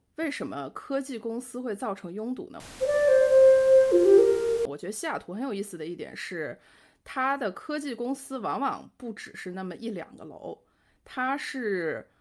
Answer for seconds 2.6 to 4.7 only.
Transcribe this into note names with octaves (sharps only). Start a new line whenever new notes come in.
C5
D5
C5
C5
F4
G4
A#4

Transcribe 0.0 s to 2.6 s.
为什么科技公司会造成拥堵呢？